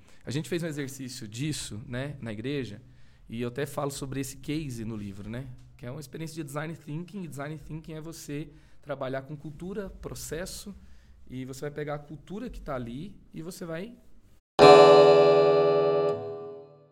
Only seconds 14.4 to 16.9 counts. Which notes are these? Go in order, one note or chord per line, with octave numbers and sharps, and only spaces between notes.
E2 D3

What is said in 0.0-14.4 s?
A gente fez um exercício disso, né, na igreja, e eu até falo sobre esse case no livro, né? Que é uma experiência de design thinking, e design thinking é você trabalhar com cultura, processo, e você vai pegar a cultura que está ali e você vai